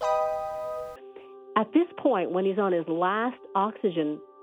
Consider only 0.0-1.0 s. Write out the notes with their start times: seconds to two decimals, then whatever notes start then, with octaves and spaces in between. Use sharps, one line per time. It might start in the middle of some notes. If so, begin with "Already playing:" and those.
0.01 B4 D#5 G5 B5 D#6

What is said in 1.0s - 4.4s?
At this point, when he's on his last oxygen